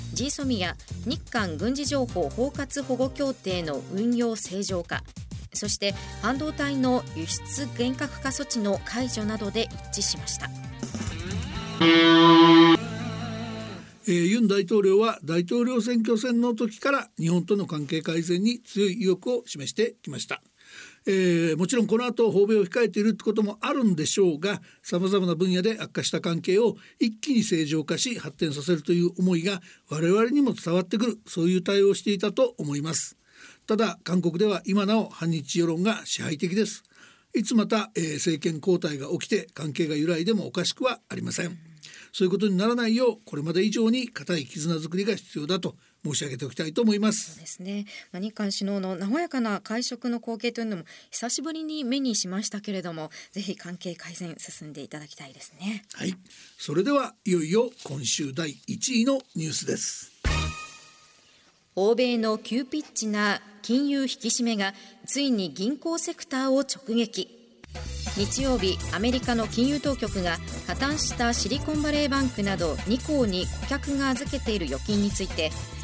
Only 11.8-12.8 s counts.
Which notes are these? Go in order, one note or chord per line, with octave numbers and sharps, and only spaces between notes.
E3